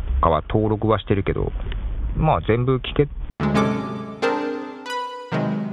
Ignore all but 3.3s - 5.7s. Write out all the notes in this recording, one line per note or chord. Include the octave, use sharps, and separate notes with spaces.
D2 D3 F#3 G#3
G#1 C3 G#3 C#4 A4 D6
C4 D4 G#4 A#4 C5 A5
B4 B5
C3 D#3 F#3 G#3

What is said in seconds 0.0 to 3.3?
かは登録はしてるけど、まあ全部聞け